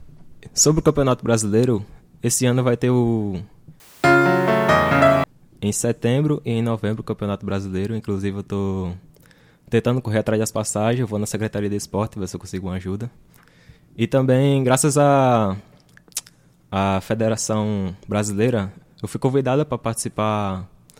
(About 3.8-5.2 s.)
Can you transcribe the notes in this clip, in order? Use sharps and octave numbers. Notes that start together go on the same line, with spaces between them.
C#3 F4
F#3
A3
E2 D#5
C#3
E5